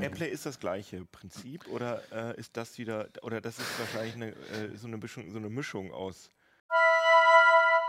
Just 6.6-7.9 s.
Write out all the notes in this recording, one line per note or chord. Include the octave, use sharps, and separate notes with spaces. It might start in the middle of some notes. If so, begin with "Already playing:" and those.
E5 B5 F6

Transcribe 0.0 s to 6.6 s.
Airplay ist das gleiche Prinzip oder äh, ist das wieder oder das ist wahrscheinlich eine, äh, so, eine Mischung, so eine Mischung aus.